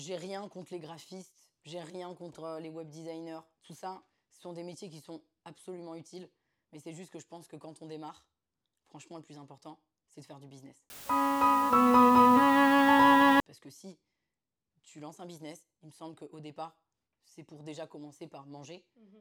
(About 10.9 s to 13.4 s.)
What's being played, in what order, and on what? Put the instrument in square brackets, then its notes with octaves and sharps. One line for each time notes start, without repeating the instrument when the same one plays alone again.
[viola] C#4 [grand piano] B5 D#6
[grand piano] B5 D#6
[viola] B3 [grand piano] C#6 E6
[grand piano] B5 D#6
B5 D#6
[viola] C#4
[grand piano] A5
G#5 B5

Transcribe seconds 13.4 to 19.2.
Parce que si tu lances un business, il me semble qu'au départ, c'est pour déjà commencer par manger